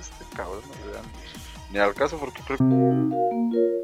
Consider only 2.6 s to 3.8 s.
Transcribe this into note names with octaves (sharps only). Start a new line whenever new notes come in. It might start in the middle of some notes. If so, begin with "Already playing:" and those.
Already playing: C3
F#4 A#4 F5
D#4
F#4 A#4 F5
A#3
F4 A#4 C#5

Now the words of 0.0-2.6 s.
este cabrón? Ni al caso porque creo